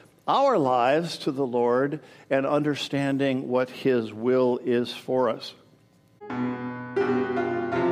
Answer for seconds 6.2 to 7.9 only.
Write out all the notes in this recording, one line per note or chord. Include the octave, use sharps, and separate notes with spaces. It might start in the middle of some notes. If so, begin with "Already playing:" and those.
Already playing: G#4
B2
G4
B2 F#4
F4
C3 F3 F4